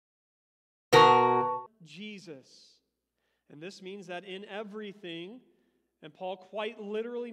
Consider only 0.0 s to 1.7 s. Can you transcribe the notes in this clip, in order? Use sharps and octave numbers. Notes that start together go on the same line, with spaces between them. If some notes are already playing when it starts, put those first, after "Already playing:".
B2 F#4 A#4 B4 A5 C#6